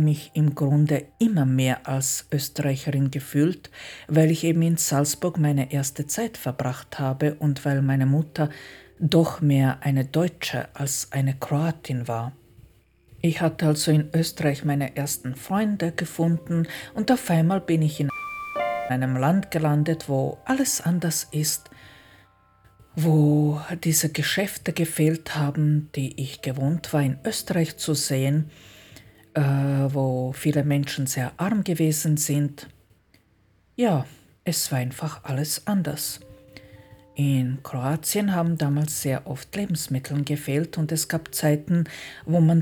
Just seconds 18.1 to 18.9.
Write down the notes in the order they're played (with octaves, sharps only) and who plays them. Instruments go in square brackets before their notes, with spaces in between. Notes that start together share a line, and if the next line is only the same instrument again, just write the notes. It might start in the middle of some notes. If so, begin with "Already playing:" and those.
Already playing: [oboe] D6
[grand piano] D5
[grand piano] F5 [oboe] C6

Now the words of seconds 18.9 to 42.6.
einem Land gelandet, wo alles anders ist, wo diese Geschäfte gefehlt haben, die ich gewohnt war in Österreich zu sehen, äh, wo viele Menschen sehr arm gewesen sind. Ja, es war einfach alles anders. In Kroatien haben damals sehr oft Lebensmittel gefehlt und es gab Zeiten, wo man